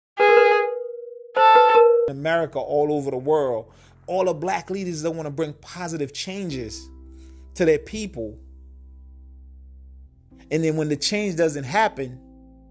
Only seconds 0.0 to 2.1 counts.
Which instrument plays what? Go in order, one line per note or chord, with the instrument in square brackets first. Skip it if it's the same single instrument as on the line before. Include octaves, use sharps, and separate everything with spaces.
[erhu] G#4 [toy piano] B4
[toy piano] A#4
B4
[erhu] A4 [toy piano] C5
[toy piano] B4
A#4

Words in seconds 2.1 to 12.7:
America, all over the world. All the black leaders that want to bring positive changes to their people. And then when the change doesn't happen,